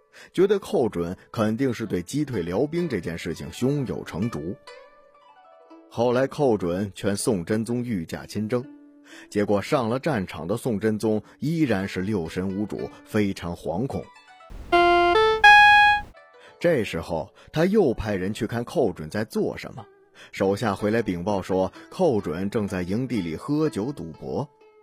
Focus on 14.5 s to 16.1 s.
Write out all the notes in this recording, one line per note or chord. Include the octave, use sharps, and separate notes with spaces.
F4
A4
G#5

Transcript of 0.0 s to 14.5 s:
觉得寇准肯定是对击退辽兵这件事情胸有成竹。后来寇准劝宋真宗御驾亲征。结果上了战场的宋真宗依然是六神无主，非常惶恐。